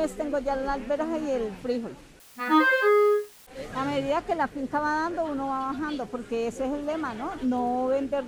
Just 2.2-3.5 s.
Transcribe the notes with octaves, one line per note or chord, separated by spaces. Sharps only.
B3
D#4
C5
C5
G#4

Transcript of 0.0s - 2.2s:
mes tengo ya la alberja y el frijol.